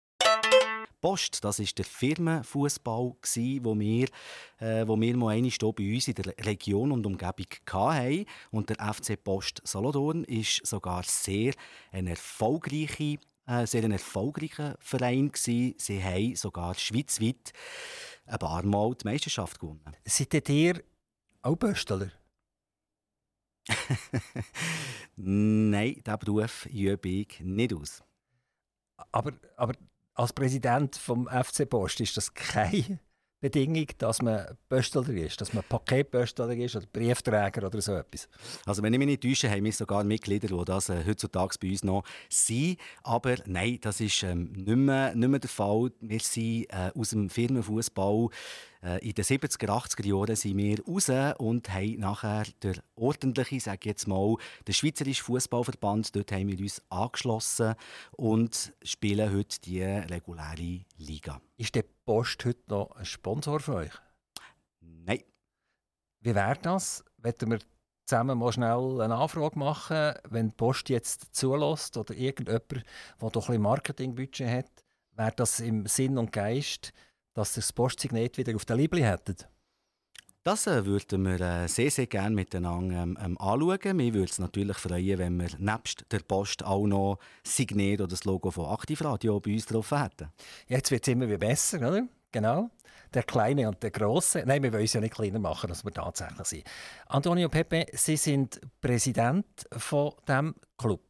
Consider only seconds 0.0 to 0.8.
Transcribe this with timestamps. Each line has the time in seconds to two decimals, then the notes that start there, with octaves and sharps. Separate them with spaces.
0.21 F#5
0.24 A3 E5
0.43 A3
0.52 C5
0.61 A3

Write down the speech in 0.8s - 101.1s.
Post. Das ist der Firmenfußball wo wir, äh, wo wir mal einmal hier bei uns in der Region und Umgebung hatten. Und der FC Post Solothurn ist sogar sehr eine erfolgreiche äh, sehr ein erfolgreicher Verein gewesen. Sie haben sogar schweizweit ein paar Mal die Meisterschaft gewonnen. Seid ihr auch Böstler? Nein, diesen Beruf übe ich nicht aus. Aber, aber als Präsident vom FC Post ist das keine Bedingung, dass man Pöstler ist, dass man Paketpöstler ist oder Briefträger oder so etwas. Also wenn ich mich nicht täusche, haben wir sogar Mitglieder, die das äh, heutzutage bei uns noch sind. Aber nein, das ist ähm, nicht, mehr, nicht mehr der Fall. Wir sind äh, aus dem Firmenfußball in den 70er, 80er Jahren sind wir raus und haben nachher der ordentliche, sage ich jetzt mal, der Schweizerische Fußballverband, dort haben wir uns angeschlossen und spielen heute die reguläre Liga. Ist der Post heute noch ein Sponsor für euch? Nein. Wie wäre das? Wollen wir zusammen mal schnell eine Anfrage machen, wenn die Post jetzt zulässt oder irgendjemand, der doch ein Marketingbudget hat, wäre das im Sinn und Geist, dass ihr das Postsignet wieder auf der Libli hättet? Das äh, würden wir äh, sehr, sehr gerne miteinander ähm, ähm, anschauen. Mir würde es natürlich freuen, wenn wir nebst der Post auch noch Signet oder das Logo von Aktivradio bei uns drauf hätten. Jetzt wird es immer wieder besser, oder? Genau, der Kleine und der Große. Nein, wir wollen es ja nicht kleiner machen, als wir tatsächlich sind. Antonio Pepe, Sie sind Präsident von diesem Club.